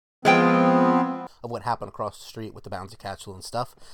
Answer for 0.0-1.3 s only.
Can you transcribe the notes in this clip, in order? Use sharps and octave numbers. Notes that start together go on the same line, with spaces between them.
F3 G#3 B3 C4 F4 G5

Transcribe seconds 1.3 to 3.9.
of what happened across the street with the bouncy castle and stuff.